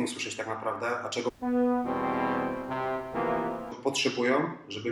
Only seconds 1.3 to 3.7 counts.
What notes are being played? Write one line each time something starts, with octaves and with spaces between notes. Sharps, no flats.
B3
E2 B2 G3 C4
C3
C3 E3 F3 A#3 B3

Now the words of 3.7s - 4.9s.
potrzebują, żeby